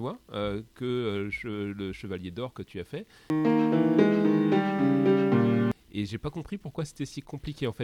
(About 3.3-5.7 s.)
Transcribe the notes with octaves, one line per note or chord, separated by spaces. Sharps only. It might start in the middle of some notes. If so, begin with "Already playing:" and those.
Already playing: D#3
A#3
E3
G#3
D#3
G3 G4
C#3
G3
A#2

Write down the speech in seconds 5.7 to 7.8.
Et j'ai pas compris pourquoi c'était si compliqué en fait.